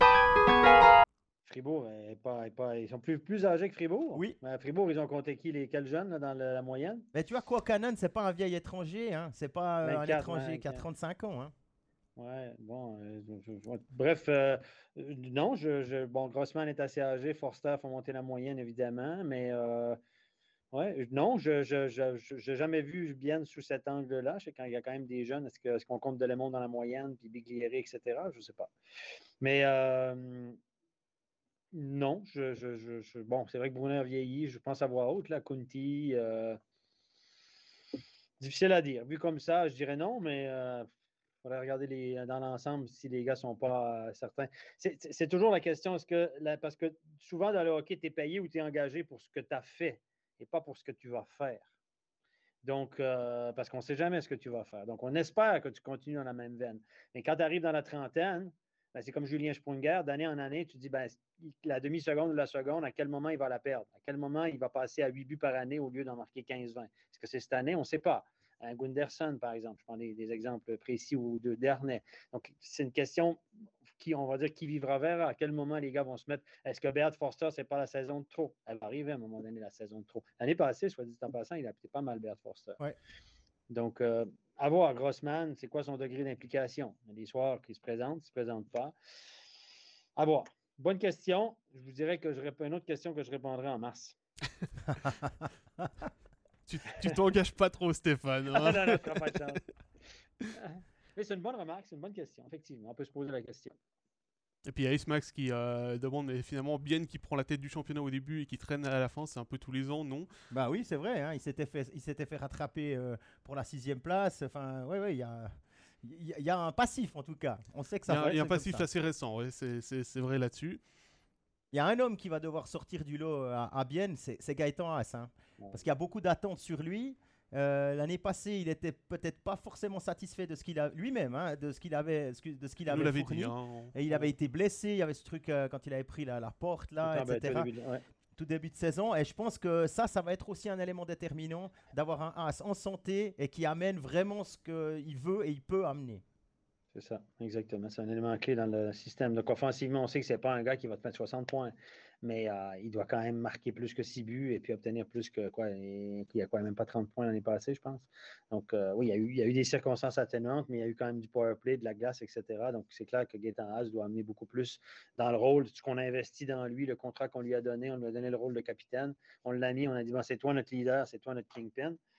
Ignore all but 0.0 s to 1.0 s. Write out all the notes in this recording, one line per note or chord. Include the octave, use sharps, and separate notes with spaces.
B4 G5 A5 B5 D6 D#6
G#6
G#4
B3 C#6 G#6
A#4 B4 F5 G#5 B5
G#4 F5 A#5 B5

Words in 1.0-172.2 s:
Fribourg pas, pas, ils sont plus, plus âgés que Fribourg. Oui. Fribourg, ils ont compté qui les quels jeunes dans la, moyenne? Mais tu vois, quoi, Canon, c'est pas un vieil étranger, hein. C'est pas euh, un étranger qui a 35 ans, hein. Ouais, bon, euh, bref, euh, non, je, bon, Grossman est assez âgé, Forster faut monter la moyenne évidemment, mais ouais, non, je n'ai jamais vu bien sous cet angle-là. Je sais quand il y a quand même des jeunes, est-ce qu'on compte de Delemont dans la moyenne, puis Biglieri, etc. Je ne sais pas. Mais non, je, je, bon, c'est vrai que Brunner vieillit, je pense à voix haute, là, Kunti. Euh, difficile à dire. Vu comme ça, je dirais non, mais il euh, faudrait regarder dans l'ensemble si les gars ne sont pas euh, certains. C'est toujours la question, est-ce que, parce que souvent dans le hockey, tu es payé ou tu es engagé pour ce que tu as fait et pas pour ce que tu vas faire. Donc, parce qu'on ne sait jamais ce que tu vas faire. Donc, on espère que tu continues dans la même veine. Mais quand tu arrives dans la trentaine, c'est comme Julien Sprunger, d'année en année, tu dis ben, la demi-seconde ou la seconde, à quel moment il va la perdre? À quel moment il va passer à 8 buts par année au lieu d'en marquer 15-20? Est-ce que c'est cette année? On ne sait pas. Un Gunderson, par exemple, je prends des, exemples précis ou de Dernay. Donc, c'est une question qui, on va dire, qui vivra vers à quel moment les gars vont se mettre. Est-ce que Beard Forster, c'est pas la saison de trop? Elle va arriver à un moment donné, la saison de trop. L'année passée, soit dit en passant, il a pas mal Beard Forster. Donc, euh, à voir, Grossman, c'est quoi son degré d'implication? Il y a des soirs qui se présentent, qui ne se présentent pas. À voir. Bonne question. Je vous dirais que je réponds une autre question que je répondrai en mars. tu t'engages pas trop, Stéphane. Hein? non, non, pas de chance. Mais c'est une bonne remarque, c'est une bonne question, effectivement. On peut se poser la question. Et puis il y a Ace Max qui euh, demande mais finalement Bien qui prend la tête du championnat au début et qui traîne à la fin, c'est un peu tous les ans, non? Bah oui, c'est vrai, hein, il s'était fait, il s'était fait rattraper euh, pour la sixième place. Enfin, ouais, ouais, il y a, il y a un passif en tout cas. On sait que ça. Il y a, un passif assez récent, ouais, c'est vrai là-dessus. Il y a un homme qui va devoir sortir du lot à, à Bienne, c'est Gaëtan Haas. Hein, Parce qu'il y a beaucoup d'attentes sur lui. Euh, l'année passée, il était peut-être pas forcément satisfait de ce qu'il a lui-même, hein, de ce qu'il avait, de ce qu'il avait fourni. Dit, hein, Et il avait été blessé. Il y avait ce truc euh, quand il avait pris la, porte là, etc. Tout début, de saison. Et je pense que ça, ça va être aussi un élément déterminant d'avoir un as en santé et qui amène vraiment ce qu'il veut et il peut amener. C'est ça, exactement. C'est un élément clé dans le système. Donc, offensivement, on sait que ce n'est pas un gars qui va te mettre 60 points, mais euh, il doit quand même marquer plus que 6 buts et puis obtenir plus que quoi. Il n'y a quoi, même pas 30 points l'année passée, je pense. Donc, euh, oui, il y, a eu, des circonstances atténuantes, mais il y a eu quand même du power play, de la glace, etc. Donc, c'est clair que Gaetan Haas doit amener beaucoup plus dans le rôle, ce qu'on a investi dans lui, le contrat qu'on lui a donné. On lui a donné le rôle de capitaine. On l'a mis, on a dit c'est toi notre leader, c'est toi notre kingpin.